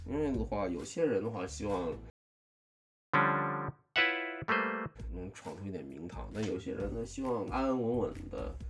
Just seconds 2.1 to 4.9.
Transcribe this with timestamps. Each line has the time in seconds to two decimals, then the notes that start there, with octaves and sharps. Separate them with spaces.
3.14 D3 F3 G3 C#4 D4
3.96 E4 F4 B4 C#5 E5 F#5
4.48 G3 A3 A#3 B4 C5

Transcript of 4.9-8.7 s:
能闯出一点名堂，那有些人呢希望安安稳稳的，